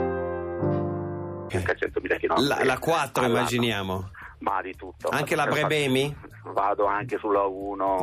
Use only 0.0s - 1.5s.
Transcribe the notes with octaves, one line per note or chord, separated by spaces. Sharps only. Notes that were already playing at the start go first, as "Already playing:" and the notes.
Already playing: F2 F3 G4 C5
G2 D3 F3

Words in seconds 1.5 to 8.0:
circa 100.000 km. La, la 4 all'anno. immaginiamo. Ma di tutto. Anche la Brebemi? Vado anche sulla 1.